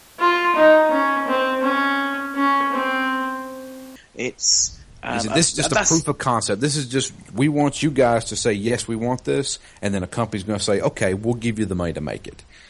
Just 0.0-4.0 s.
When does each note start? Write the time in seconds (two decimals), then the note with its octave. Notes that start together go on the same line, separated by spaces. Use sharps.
0.20 F4
0.56 D#4
0.91 C#4
1.27 C4
1.63 C#4
2.35 C#4
2.72 C4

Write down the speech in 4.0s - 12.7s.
It's um, said, this is just a proof of concept. This is just we want you guys to say yes, we want this, and then a company's going to say, okay, we'll give you the money to make it.